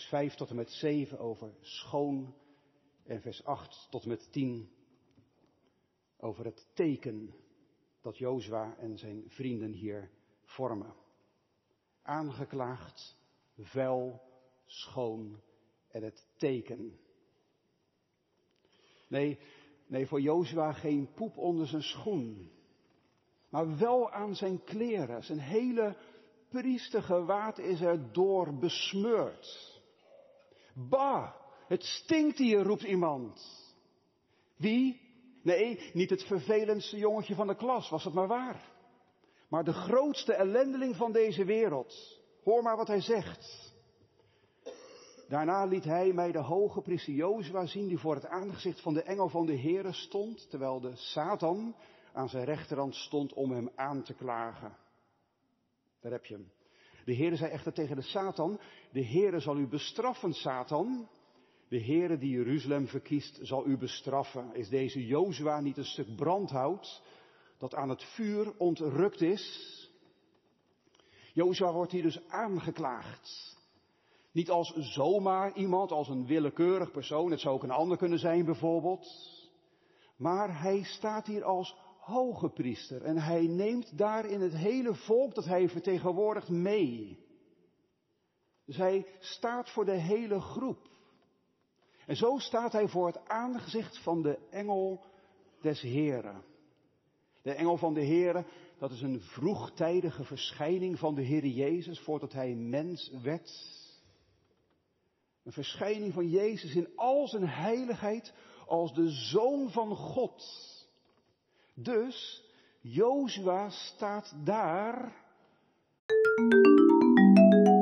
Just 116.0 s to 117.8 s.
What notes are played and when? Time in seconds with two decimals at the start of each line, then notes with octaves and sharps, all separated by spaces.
116.10 A4
116.25 F6
116.38 A#3
116.52 G4
116.65 D4
116.78 E4
116.89 A#5
117.01 B3
117.17 G3
117.37 E5
117.52 G#4
117.66 F#5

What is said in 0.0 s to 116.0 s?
5 tot en met 7 over schoon en vers 8 tot en met 10 over het teken dat Jozua en zijn vrienden hier vormen. Aangeklaagd, vuil, schoon en het teken. Nee, nee, voor Jozua geen poep onder zijn schoen, maar wel aan zijn kleren. Zijn hele priestergewaad is er door besmeurd. Bah, het stinkt hier, roept iemand. Wie? Nee, niet het vervelendste jongetje van de klas, was het maar waar. Maar de grootste ellendeling van deze wereld. Hoor maar wat hij zegt. Daarna liet hij mij de hoge priester Jozua zien die voor het aangezicht van de engel van de Heere stond, terwijl de Satan aan zijn rechterhand stond om hem aan te klagen. Daar heb je hem. De Heere zei echter tegen de Satan, de Heere zal u bestraffen, Satan. De Heere die Jeruzalem verkiest, zal u bestraffen. Is deze Jozua niet een stuk brandhout dat aan het vuur ontrukt is? Jozua wordt hier dus aangeklaagd. Niet als zomaar iemand, als een willekeurig persoon, het zou ook een ander kunnen zijn bijvoorbeeld. Maar hij staat hier als hoge priester. En hij neemt daarin het hele volk dat hij vertegenwoordigt mee. Dus hij staat voor de hele groep. En zo staat hij voor het aangezicht van de engel des Heren. De engel van de Heren, dat is een vroegtijdige verschijning van de Heer Jezus voordat hij mens werd. Een verschijning van Jezus in al zijn heiligheid als de Zoon van God. Dus, Jozua staat daar.